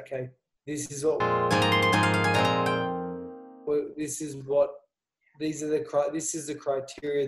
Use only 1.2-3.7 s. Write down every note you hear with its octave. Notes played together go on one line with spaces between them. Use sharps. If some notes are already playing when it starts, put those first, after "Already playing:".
Already playing: F2 A#2 F3 G#3 C4 F4 G#4
G#2 F3 A#3 D#4 G#5
A#5
C6
C6
G#2 F3 A#3 D#4 G#5
F5
F5
G#5
A#2 G#3 C4 A#5
A#5
G5